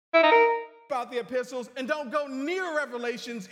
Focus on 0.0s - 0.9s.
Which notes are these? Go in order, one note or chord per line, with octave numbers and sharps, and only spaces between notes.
E4
D#4
A#4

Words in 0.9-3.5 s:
out the epistles and don't go near Revelations